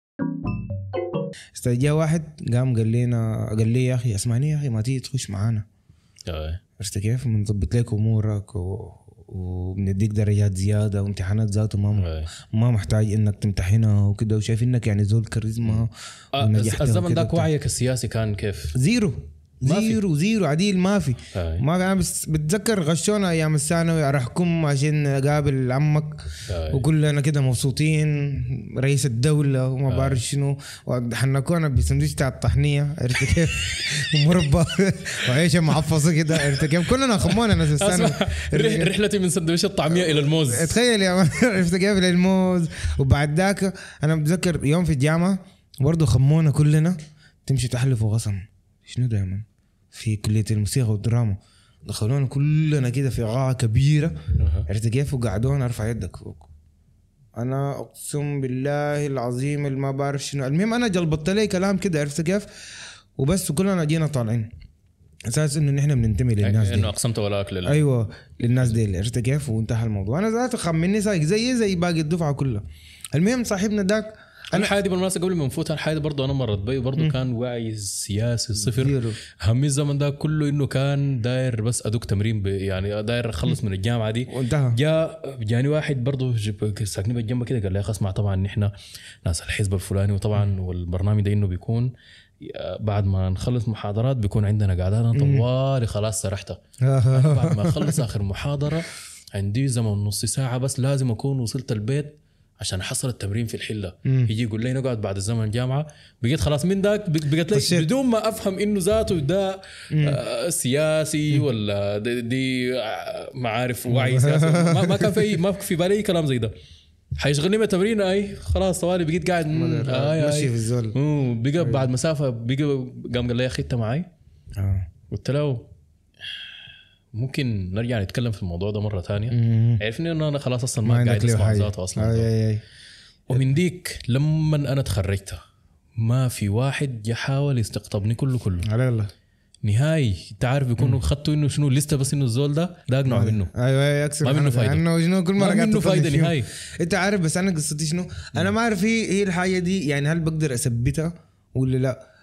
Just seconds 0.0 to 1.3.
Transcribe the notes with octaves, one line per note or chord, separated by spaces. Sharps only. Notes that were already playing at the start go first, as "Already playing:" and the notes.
E3 G3 B3 C#4
G#1 G#2 B2 F3 G#3 E7
G2
F4 F#4 A4 B4 C5 F#5
D3 E3 G3 A#4 B4 C#5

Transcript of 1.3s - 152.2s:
جاء واحد قام قال لنا قال لي يا أخي اسمعني يا أخي ما تيجي تخش معانا. عرفت كيف بنظبط لك أمورك و... وبنديك درجات زيادة وامتحانات ذاته ما أي. ما محتاج إنك تمتحنها وكده وشايف إنك يعني زول كاريزما الزمن ذاك. وعيك السياسي كان كيف؟ zero. zero zero عديل ما في. ما في أنا بس بتذكر غشونا أيام الثانوي ارحكم عشان نقابل عمك. وكلنا كده مبسوطين رئيس الدولة وما بعرف شنو. وحنكونا بسندويش بتاع الطحنية عرفت كيف؟ ومربى وعيشة معفصة كده عرفت كيف؟ كلنا خمونا ناس الثانوي. رحلتي من سندويش الطعمية إلى الموز. تخيل يا عرفت كيف؟ للموز وبعد ذاك أنا بتذكر يوم في الجامعة برضه خمونا كلنا تمشي تحلفوا غصن شنو مان في كلية الموسيقى والدراما. دخلونا كلنا كده في قاعه كبيرة. عرفت كيف؟ وقعدونا ارفع يدك فوق. أنا أقسم بالله العظيم اللي ما بعرف شنو. المهم أنا جلبطت لي كلام كده عرفت كيف؟ وبس كلنا جينا طالعين. أساس إنه نحن بننتمي للناس دي. إنه أقسمت ولا اكل أيوه للناس دي. عرفت كيف؟ وانتهى الموضوع. أنا ذات خمني سايق زي زي باقي الدفعة كلها. المهم صاحبنا ذاك أنا حادي بالمناسبة قبل ما نفوت الحادي برضه أنا مرت بي برضه كان وعي سياسي صفر. همي الزمن ده كله إنه كان داير بس أدوك تمرين ب- يعني داير أخلص من الجامعة دي. وانتهى. جاء جاني واحد برضه ساكنين بالجنب كده قال لي يا أخي اسمع طبعا نحن ناس الحزب الفلاني وطبعا والبرنامج ده إنه بيكون بعد ما نخلص محاضرات بيكون عندنا قعدات طوالي خلاص سرحت أنا بعد ما أخلص آخر محاضرة عندي زمن نص ساعة بس لازم أكون وصلت البيت عشان احصل التمرين في الحلة. يجي يقول لي نقعد بعد الزمن الجامعة بقيت خلاص من ذاك بق- بقت لي. بدون ما أفهم إنه ذاته ده آه سياسي ولا دي, دي آه، معارف وعي سياسي. ما, ما كان في ما في بالي كلام زي ده. حيشغلني بالتمرين أي خلاص طوالي بقيت قاعد مم، آي مشي آي. في الزول. مم، بقى بعد مسافة بقى قام قال لي يا أخي أنت معي؟ آه. قلت له ممكن نرجع نتكلم في الموضوع ده مرة ثانية. عرفني انه أنا خلاص أصلا ما, ما قاعد أسمع ذاته أصلا. أي أي أي. ومن ديك لما أنا تخرجت ما في واحد يحاول يستقطبني كله كله. على الله نهاي انت عارف بيكونوا خدتوا إنه شنو لسه بس إنه الزول ده ده اقنع منه أيوه أيوه اكسر ما منه حنك. فايدة. انه شنو كل مرة قاعد منه فيهم. نهائي. أنت عارف بس أنا قصتي شنو؟ أنا ما أعرف هي هي الحاجة دي يعني هل بقدر أثبتها ولا لا؟